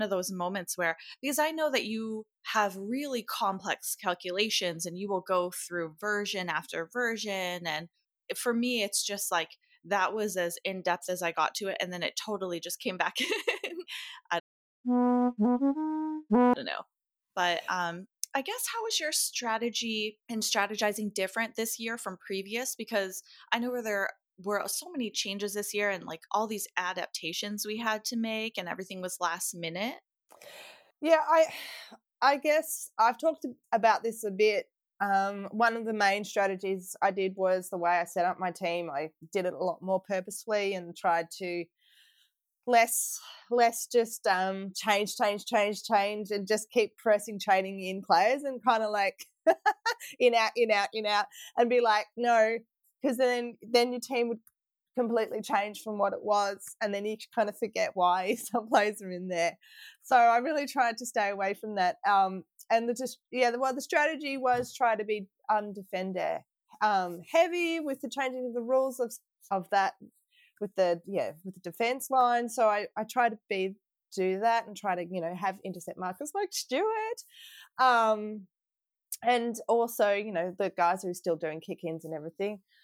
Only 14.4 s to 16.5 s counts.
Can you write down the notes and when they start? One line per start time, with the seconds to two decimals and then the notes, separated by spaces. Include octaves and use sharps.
14.85 B3
15.38 G#3
15.44 B3
15.59 C#4
15.74 D#4
16.30 G#3
16.34 B3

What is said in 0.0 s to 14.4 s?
of those moments where, because I know that you have really complex calculations and you will go through version after version. And for me, it's just like that was as in depth as I got to it. And then it totally just came back in. I